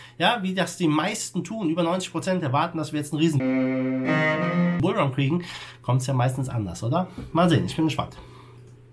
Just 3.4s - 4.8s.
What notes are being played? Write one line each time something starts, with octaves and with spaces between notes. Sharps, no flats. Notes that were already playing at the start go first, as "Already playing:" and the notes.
Already playing: C3
D#3
F3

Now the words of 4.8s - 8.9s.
Bullrun kriegen, kommt es ja meistens anders, oder? Mal sehen, ich bin gespannt gespannt.